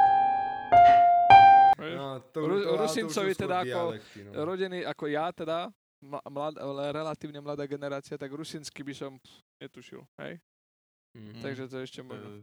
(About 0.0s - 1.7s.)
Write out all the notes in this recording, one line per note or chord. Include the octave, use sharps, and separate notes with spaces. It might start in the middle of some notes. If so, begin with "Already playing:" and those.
Already playing: G5 G#5
F5
G5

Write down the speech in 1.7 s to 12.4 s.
vieš. No, to, Ru- to, to Rusincovi skôr teda ako dialekty, no. Rodený ako ja teda, mla, mlad, relatívne mladá generácia, tak rusinsky by som pff, netušil. Hej? Mhm. Takže to ešte To možno.